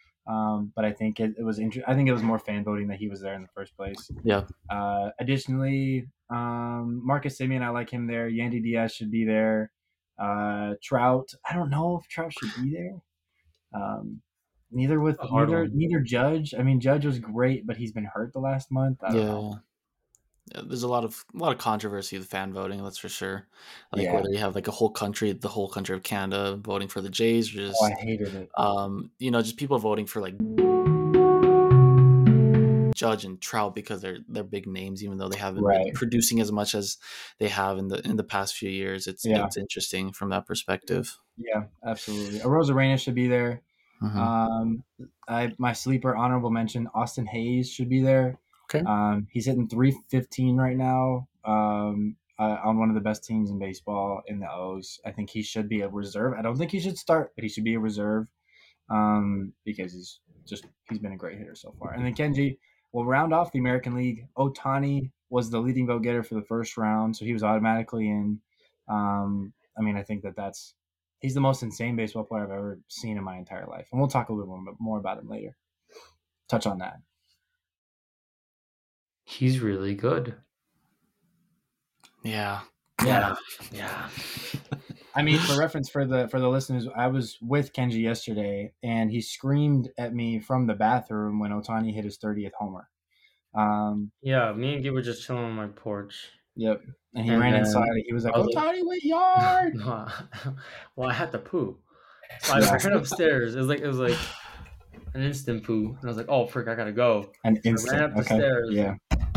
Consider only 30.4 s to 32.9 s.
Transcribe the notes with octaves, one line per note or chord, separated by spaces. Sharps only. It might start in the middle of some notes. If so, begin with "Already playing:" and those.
Already playing: A3
F#4
D#3
F#4
F#4
C3
C3
A3
A3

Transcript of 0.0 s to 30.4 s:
Um, but I think it, it was inter- I think it was more fan voting that he was there in the first place. Yeah. Uh, additionally, um, Marcus Semien, I like him there. Yandy Diaz should be there. Uh, Trout, I don't know if Trout should be there. Um, neither with neither neither Judge. I mean, Judge was great, but he's been hurt the last month. yeah. Know there's a lot of a lot of controversy with fan voting. That's for sure. Like yeah. whether you have like a whole country, the whole country of Canada voting for the Jays, or just oh, I hated it. Um, you know, just people voting for like